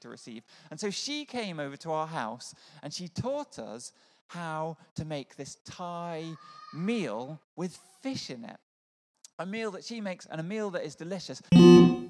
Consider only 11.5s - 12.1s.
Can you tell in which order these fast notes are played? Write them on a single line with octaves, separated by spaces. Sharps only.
F3 B3 F4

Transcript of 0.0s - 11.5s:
to receive. And so she came over to our house and she taught us how to make this Thai meal with fish in it a meal that she makes and a meal that is delicious.